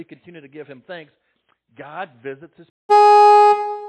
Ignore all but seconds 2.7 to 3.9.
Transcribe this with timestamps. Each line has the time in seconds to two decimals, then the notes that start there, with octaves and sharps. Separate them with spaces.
2.90 G#4